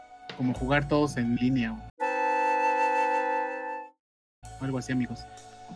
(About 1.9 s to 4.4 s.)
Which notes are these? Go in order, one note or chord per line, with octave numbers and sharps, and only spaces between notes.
C4 D#4 B4 A5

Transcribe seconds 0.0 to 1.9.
como jugar todos en línea